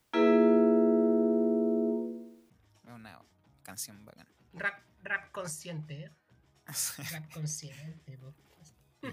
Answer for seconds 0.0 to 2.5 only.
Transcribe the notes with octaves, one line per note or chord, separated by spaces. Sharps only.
A#3 E4 F4 G#4 B4 E5